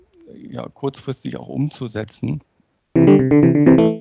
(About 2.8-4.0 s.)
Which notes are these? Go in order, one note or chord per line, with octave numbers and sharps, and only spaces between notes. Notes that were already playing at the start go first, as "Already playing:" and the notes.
C3 E3
D3 G3
C3
D3
C3 E3
D3
C3 E3
E3 A3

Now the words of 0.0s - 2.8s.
ja, kurzfristig auch umzusetzen,